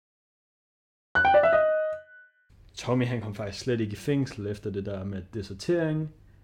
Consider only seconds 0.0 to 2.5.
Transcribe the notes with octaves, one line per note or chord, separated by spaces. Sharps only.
F#6
G5
D5
E5
D#5